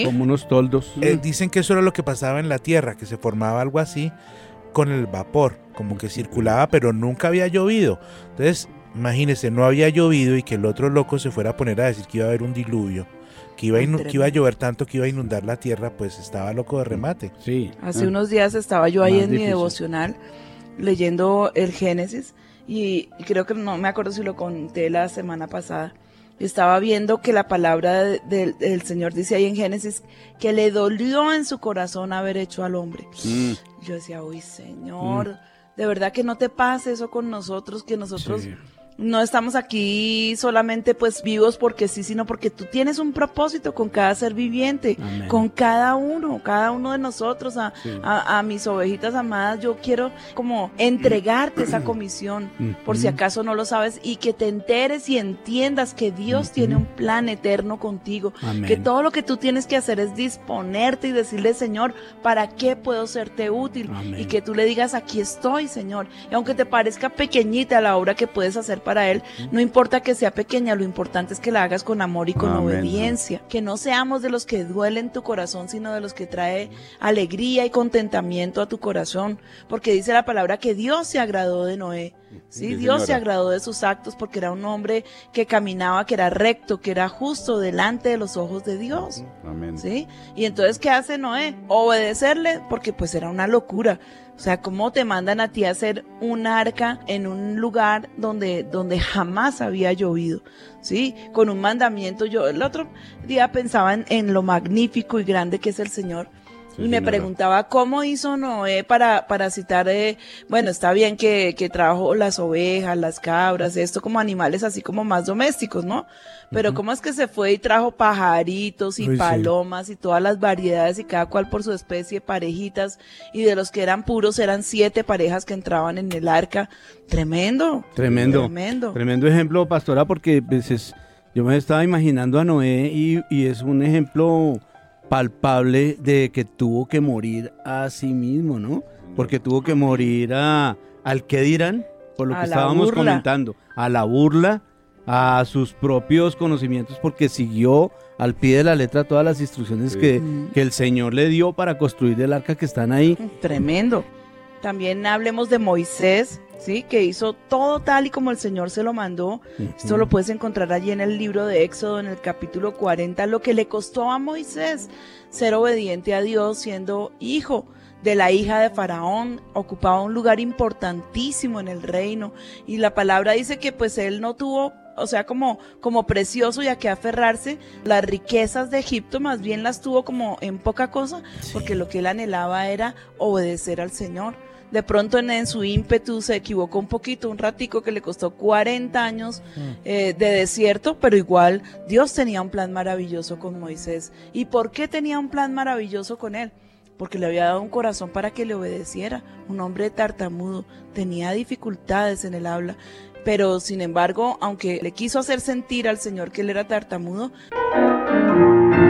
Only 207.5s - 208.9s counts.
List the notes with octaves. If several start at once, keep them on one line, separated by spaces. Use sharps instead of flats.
A#4 B4
B3 C#4 D#4 F4 D#5 G5
D#6
G#3 A#3 C4 D4 A#4
F2 A#2 F3 C6 D#6
G1 A#2 F3 A6 C7 E7